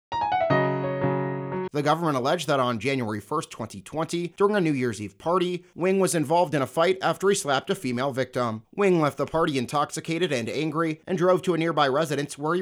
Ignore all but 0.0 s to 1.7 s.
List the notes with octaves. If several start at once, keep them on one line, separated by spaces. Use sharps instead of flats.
A#5
G#5
F#5
E5
C#3 F#3 D#5
C#5
C#3 F#3
F#3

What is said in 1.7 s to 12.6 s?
The government alleged that on January 1, 2020, during a New Year's Eve party, Wing was involved in a fight after he slapped a female victim. Wing left the party intoxicated and angry and drove to a nearby residence where he